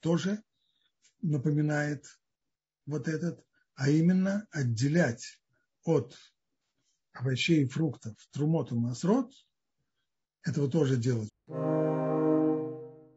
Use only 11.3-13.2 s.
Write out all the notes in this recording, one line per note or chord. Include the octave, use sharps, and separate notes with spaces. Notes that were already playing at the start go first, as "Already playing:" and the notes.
C3 D#3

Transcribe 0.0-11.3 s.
тоже напоминает вот этот, а именно отделять от овощей и фруктов трумот и масрот, этого тоже делать